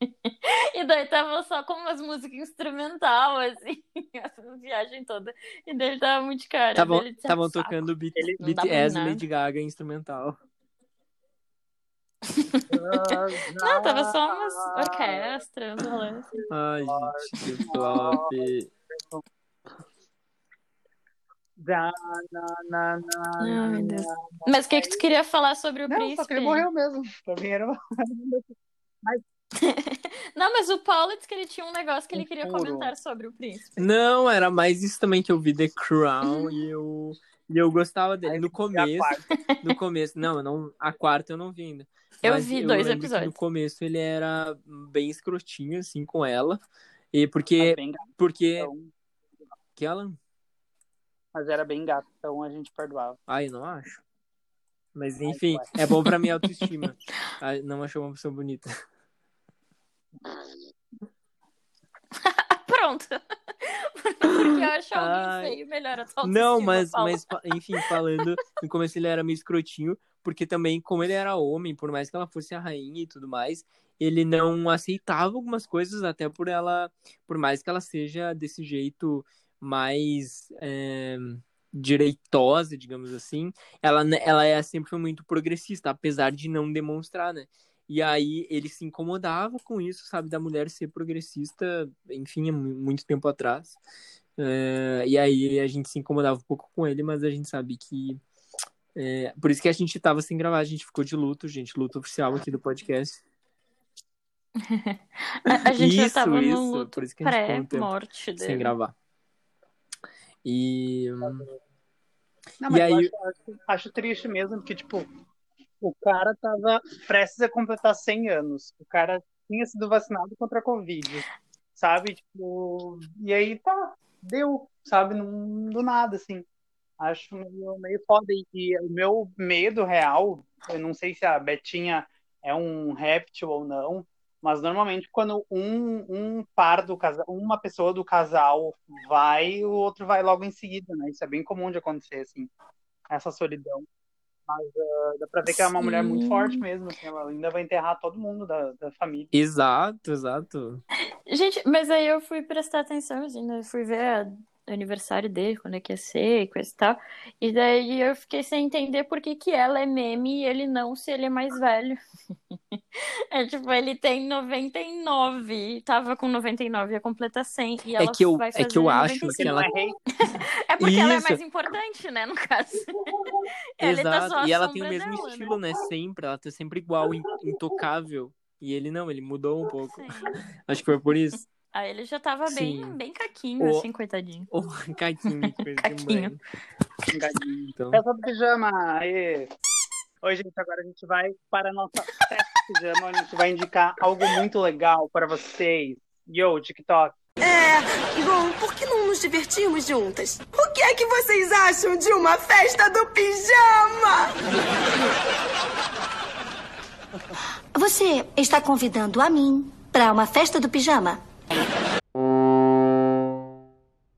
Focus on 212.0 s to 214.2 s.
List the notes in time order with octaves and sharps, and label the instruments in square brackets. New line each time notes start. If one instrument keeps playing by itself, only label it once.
[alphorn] C3